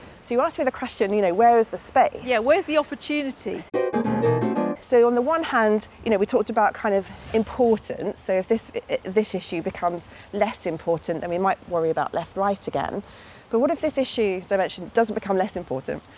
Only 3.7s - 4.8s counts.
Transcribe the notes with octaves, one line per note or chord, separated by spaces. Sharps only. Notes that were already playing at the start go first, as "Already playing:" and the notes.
F#4 G4 B4 C5 D#5 G5
D#2 G#3 A#3 C4 G#4
D#2 B2 G#3 A3 C4 C#4
B2 E3 D#4 A4 A#4
A3 C4 C#4 F#4 G4
F3 G#3 B3 D4 F4